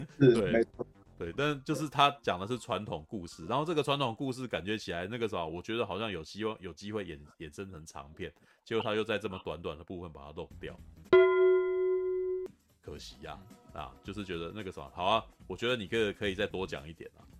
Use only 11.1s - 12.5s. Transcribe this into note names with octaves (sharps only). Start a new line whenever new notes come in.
F#4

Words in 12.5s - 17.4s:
可惜呀、啊，啊，就是觉得那个什么好啊，我觉得你可以可以再多讲一点啊，